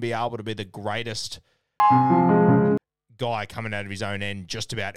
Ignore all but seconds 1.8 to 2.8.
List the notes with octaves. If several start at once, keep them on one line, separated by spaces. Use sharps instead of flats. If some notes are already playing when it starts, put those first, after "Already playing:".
Already playing: G#5 C6
C3
F3
G#3
C#3